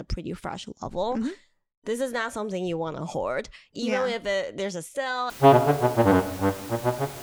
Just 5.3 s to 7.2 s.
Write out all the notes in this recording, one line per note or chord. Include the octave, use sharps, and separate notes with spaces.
C#3
B2
D3
B2
A#2
G2
F#2
G2
A#2
B2
C#3